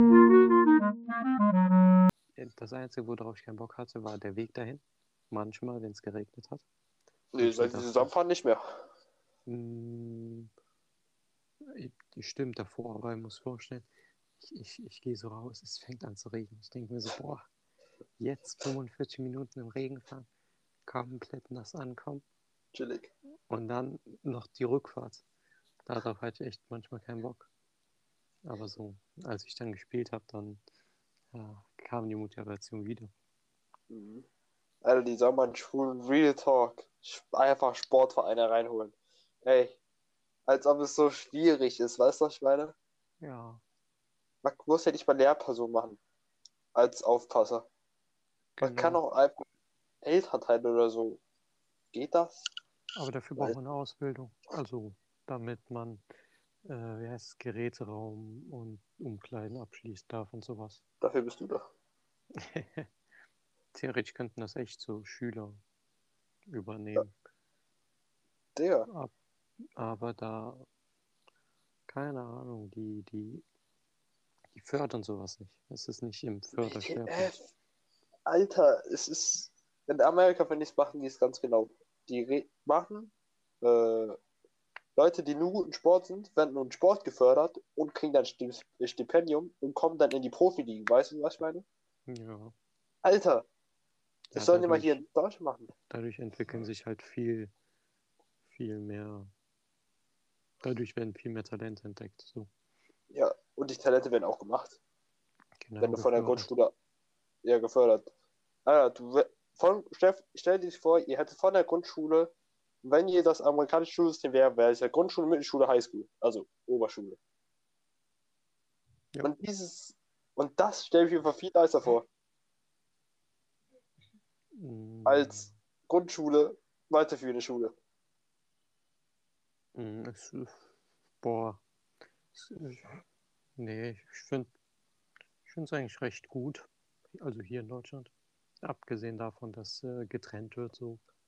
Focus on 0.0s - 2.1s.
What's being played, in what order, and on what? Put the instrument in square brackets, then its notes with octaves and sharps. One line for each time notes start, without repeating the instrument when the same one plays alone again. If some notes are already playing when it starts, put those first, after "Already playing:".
Already playing: [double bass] A#3
[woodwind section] F4
F#4
F4
D#4
G#3
A#3
C4
G#3
F#3
F#3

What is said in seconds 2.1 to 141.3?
Das Einzige, worauf ich keinen Bock hatte, war der Weg dahin. Manchmal, wenn es geregnet hat. Nee, seit dachte- die Zusammenfahren nicht mehr. Hm, ich- stimmt davor, aber ich muss vorstellen, ich, ich, ich gehe so raus, es fängt an zu regnen. Ich denke mir so, boah, jetzt 45 Minuten im Regen fahren, komplett nass ankommen Chillig. und dann noch die Rückfahrt. Darauf hatte ich echt manchmal keinen Bock. Aber so, als ich dann gespielt habe, dann ja, kam die Motivation wieder. Mhm. Alter, die soll man Schulen Real Talk. Einfach Sportvereine reinholen. Ey. Als ob es so schwierig ist, weißt du, was ich meine? Ja, Man muss ja nicht mal Lehrperson machen. Als Aufpasser. Man genau. kann auch einfach Elternteil oder so. Geht das? Aber dafür braucht man eine Ausbildung. Also, damit man, äh, wie heißt es, Geräteraum und Umkleiden abschließen darf und sowas. Dafür bist du da. Theoretisch könnten das echt so Schüler übernehmen. Digga. Ab, aber da, keine Ahnung, die, die, die fördern sowas nicht. Es ist nicht im Förderschwerpunkt. WTF. Alter, es ist. In Amerika, wenn die es machen, die es ganz genau. Die machen. Äh, Leute, die nur gut in Sport sind, werden nur in Sport gefördert und kriegen dann Sti- Stipendium und kommen dann in die Profiligen. Weißt du, was ich meine? Ja, Alter, das Ja, sollen die mal hier in Deutschland machen. dadurch entwickeln sich halt viel, viel mehr, dadurch werden viel mehr Talente entdeckt. So, Ja, und die Talente werden auch gemacht. genau wenn du von der. Grundschule ja gefördert. Alter, du von Steff, stell dir vor, ihr hättet von der Grundschule, wenn ihr das amerikanische Schulsystem wäre, wäre es ja Grundschule, Mittelschule, Highschool, also Oberschule. Ja. Und dieses und das stelle ich mir viel nicer vor, Mm, als Grundschule, weiterführende Schule. mm, Es, boah, es, nee, ich finde ich finde es eigentlich recht gut. Also hier in Deutschland. Abgesehen davon, dass äh, getrennt wird, so